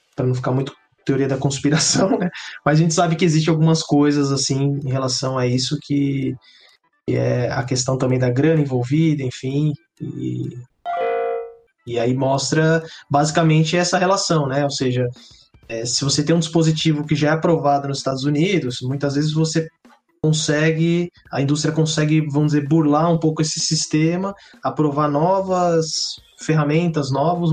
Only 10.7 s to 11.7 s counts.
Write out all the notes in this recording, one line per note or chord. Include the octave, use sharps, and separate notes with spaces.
A#4 C5 F5 F#5 D6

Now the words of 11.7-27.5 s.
e aí mostra basicamente essa relação, né? Ou seja, é, se você tem um dispositivo que já é aprovado nos Estados Unidos, muitas vezes você consegue, a indústria consegue, vamos dizer, burlar um pouco esse sistema, aprovar novas ferramentas, novos